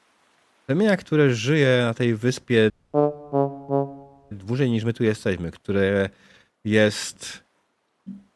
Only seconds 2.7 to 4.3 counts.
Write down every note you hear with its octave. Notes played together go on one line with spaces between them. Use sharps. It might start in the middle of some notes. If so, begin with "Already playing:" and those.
D3
C#3
C#3